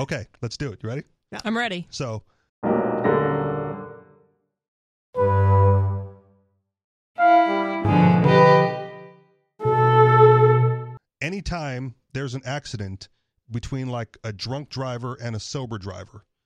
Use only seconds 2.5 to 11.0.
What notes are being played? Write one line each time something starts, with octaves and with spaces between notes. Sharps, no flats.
E1 B1 A#2 F#3 A#3 G4
D#1 F#2 D3 G3 A#3 A#6
G2 B4
E4 F5
G3
G#2 B2 D3 F3 G#4
D3 F3 G4 B4 D#5
B2 A4